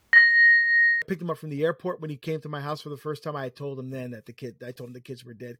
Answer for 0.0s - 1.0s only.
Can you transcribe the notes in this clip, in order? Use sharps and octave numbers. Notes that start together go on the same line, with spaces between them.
A#6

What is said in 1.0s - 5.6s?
picked him up from the airport when he came to my house for the first time, I told him then that the kid I told him the kids were dead.